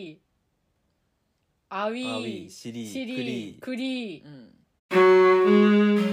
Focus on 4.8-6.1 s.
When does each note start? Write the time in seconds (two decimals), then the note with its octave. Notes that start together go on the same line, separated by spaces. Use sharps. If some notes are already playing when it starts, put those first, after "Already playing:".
4.91 F#3 F#4
5.45 G#3
5.97 F#3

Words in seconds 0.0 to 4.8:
黄色茶入り青い青い尻尻う栗ん